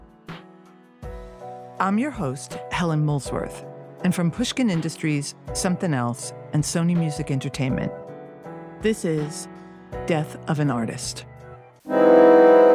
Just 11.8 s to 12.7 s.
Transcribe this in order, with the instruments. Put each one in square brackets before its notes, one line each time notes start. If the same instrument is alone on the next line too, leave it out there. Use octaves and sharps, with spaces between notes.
[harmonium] E3 F#3 G#3 C4 D#4 E4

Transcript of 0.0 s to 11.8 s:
I'm your host, Helen Molesworth, and from Pushkin Industries, Somethin' Else, and Sony Music Entertainment, this is Death of an Artist.